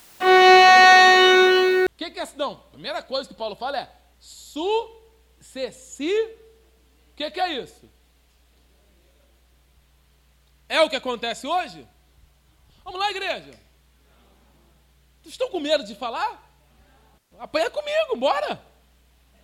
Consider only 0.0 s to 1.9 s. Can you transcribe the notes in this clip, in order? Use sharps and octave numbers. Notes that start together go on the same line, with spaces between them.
F#4